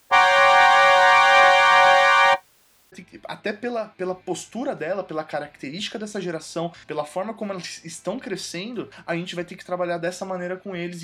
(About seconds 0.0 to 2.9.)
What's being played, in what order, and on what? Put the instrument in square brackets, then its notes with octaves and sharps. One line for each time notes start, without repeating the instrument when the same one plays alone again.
[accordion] C#5 F#5 G5 A#5 C6 D6